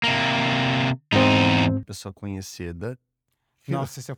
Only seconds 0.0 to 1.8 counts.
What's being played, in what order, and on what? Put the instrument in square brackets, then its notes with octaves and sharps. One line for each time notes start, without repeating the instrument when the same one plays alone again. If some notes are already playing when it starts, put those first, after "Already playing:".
[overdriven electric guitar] C3 A#3
[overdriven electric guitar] E2 D#4 [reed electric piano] G#2 C4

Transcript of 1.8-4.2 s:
pessoa conhecida, Nossa, esse é o